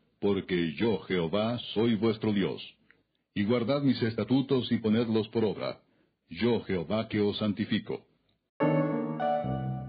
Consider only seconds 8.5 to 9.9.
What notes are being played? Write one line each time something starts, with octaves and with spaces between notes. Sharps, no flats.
D#3 B3 D4 A4 C#5
A#3
D5 E5 F#5
C2